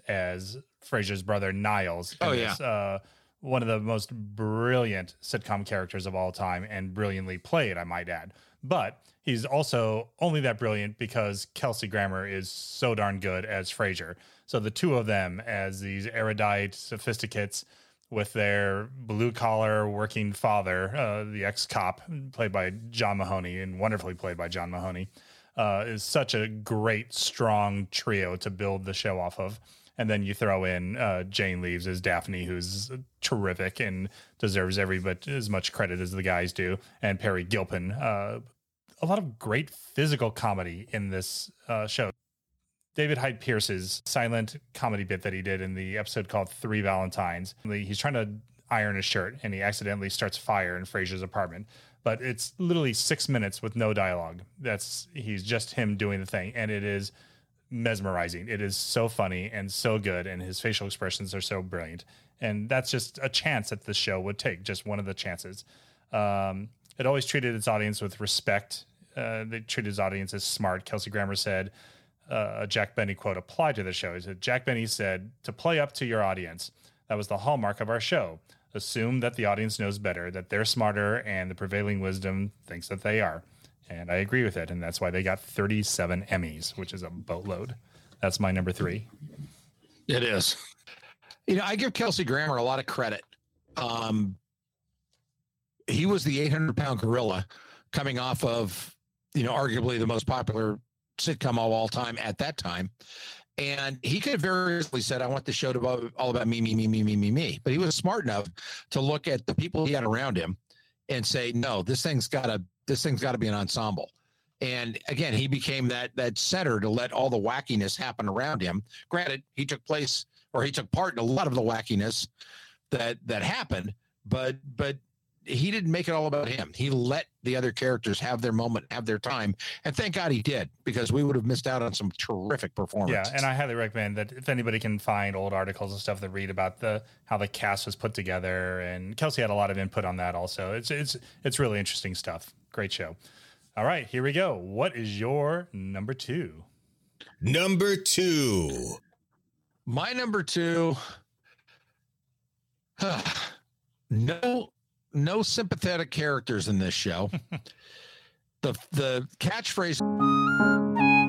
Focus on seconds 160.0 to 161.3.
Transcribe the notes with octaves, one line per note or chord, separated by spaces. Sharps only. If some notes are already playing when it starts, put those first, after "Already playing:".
Already playing: G#3 C#4
C#3 D#6
F6
G#3 C#4
A#5
C#3 G#5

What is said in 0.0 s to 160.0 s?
as Frasier's brother Niles. Oh, yeah. uh, one of the most brilliant sitcom characters of all time and brilliantly played, I might add. But he's also only that brilliant because Kelsey Grammer is so darn good as Frasier. So the two of them as these erudite sophisticates with their blue collar working father, uh, the ex cop, played by John Mahoney and wonderfully played by John Mahoney, uh, is such a great, strong trio to build the show off of. And then you throw in uh, Jane Leeves as Daphne, who's terrific and deserves every bit as much credit as the guys do, and Peri Gilpin. Uh, a lot of great physical comedy in this uh, show. David Hyde Pierce's silent comedy bit that he did in the episode called Three Valentines. He's trying to iron his shirt and he accidentally starts fire in Frasier's apartment. But it's literally six minutes with no dialogue. That's he's just him doing the thing. And it is mesmerizing. It is so funny and so good, and his facial expressions are so brilliant. And that's just a chance that the show would take, just one of the chances. Um, it always treated its audience with respect. Uh, they treated its audience as smart. Kelsey Grammer said, uh, a Jack Benny quote applied to the show. He said, Jack Benny said, to play up to your audience. That was the hallmark of our show. Assume that the audience knows better, that they're smarter, and the prevailing wisdom thinks that they are. And I agree with it. And that's why they got 37 Emmys, which is a boatload. That's my number three. It is. You know, I give Kelsey Grammer a lot of credit. Um, he was the 800 pound gorilla coming off of, you know, arguably the most popular sitcom of all time at that time. And he could have very easily said, I want the show to be all about me, me, me, me, me, me, me. But he was smart enough to look at the people he had around him and say, no, this thing's got to, this thing's got to be an ensemble. And again, he became that that center to let all the wackiness happen around him. Granted, he took place or he took part in a lot of the wackiness that that happened, but but he didn't make it all about him. He let the other characters have their moment, have their time, and thank God he did because we would have missed out on some terrific performances. Yeah, and I highly recommend that if anybody can find old articles and stuff to read about the how the cast was put together, and Kelsey had a lot of input on that. Also, it's it's it's really interesting stuff. Great show. All right, here we go. What is your number two? Number two. My number two. no no sympathetic characters in this show. the the catchphrase